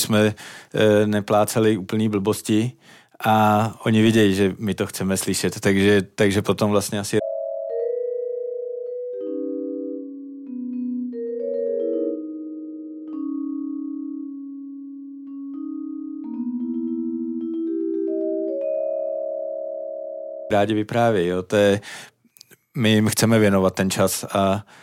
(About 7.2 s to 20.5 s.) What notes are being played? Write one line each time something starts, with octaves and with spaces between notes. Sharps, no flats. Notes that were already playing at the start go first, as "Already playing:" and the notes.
Already playing: C#5 D#5 E5
A#4
B4
B4
G4
D#4
C#4
B3
B3
A#4
B4
C#5
A#4
G#4
E4
D#4
D#4
C#4
C#4
D#4
A#3
B3
E4
E4
E4
E4
E4
G4
G4
G4
D#5
D#5
C#5
D#5
E5